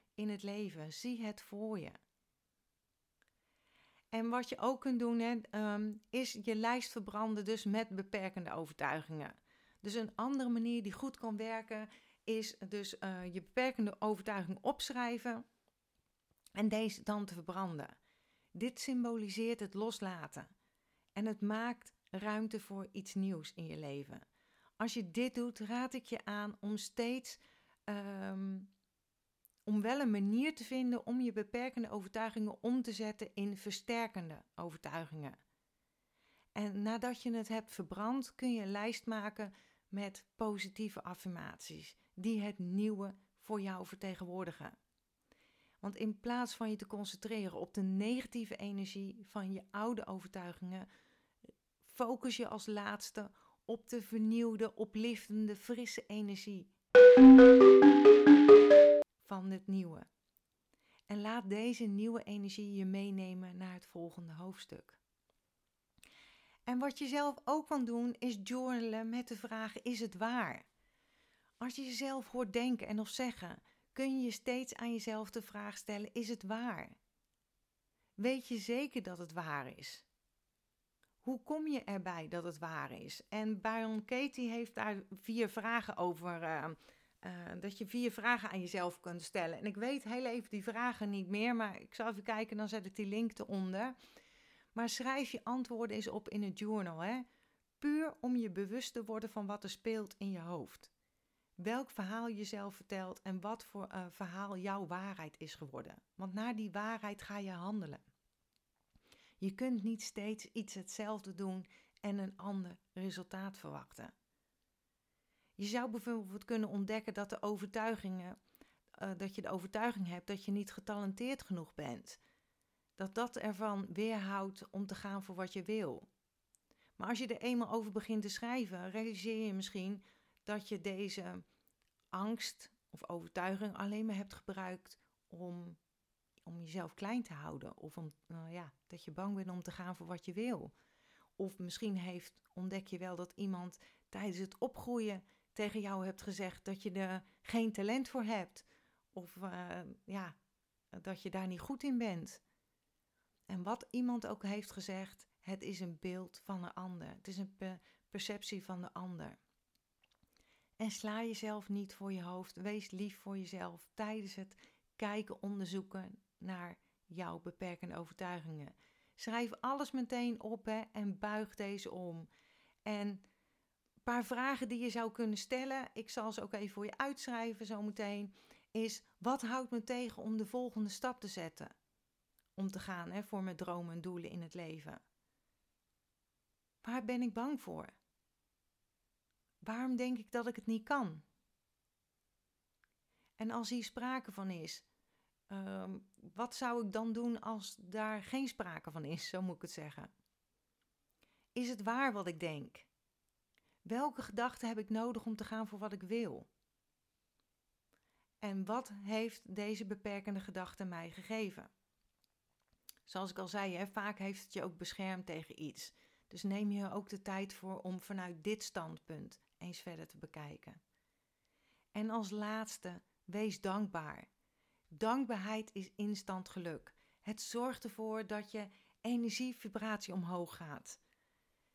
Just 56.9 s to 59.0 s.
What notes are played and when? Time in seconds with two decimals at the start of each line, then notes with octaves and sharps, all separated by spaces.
56.95 B4
57.17 C4
57.38 B4
57.61 G4
57.82 D4
58.05 G#4
58.27 D4
58.49 G#4
58.70 D5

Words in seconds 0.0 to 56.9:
in het leven. Zie het voor je. En wat je ook kunt doen, hè, ehm, is je lijst verbranden, dus met beperkende overtuigingen. Dus een andere manier die goed kan werken, is dus uh, je beperkende overtuiging opschrijven en deze dan te verbranden. Dit symboliseert het loslaten en het maakt ruimte voor iets nieuws in je leven. Als je dit doet, raad ik je aan om steeds um, om wel een manier te vinden om je beperkende overtuigingen om te zetten in versterkende overtuigingen. En nadat je het hebt verbrand, kun je een lijst maken met positieve affirmaties die het nieuwe voor jou vertegenwoordigen. Want in plaats van je te concentreren op de negatieve energie van je oude overtuigingen, focus je als laatste op de vernieuwde, oplichtende, frisse energie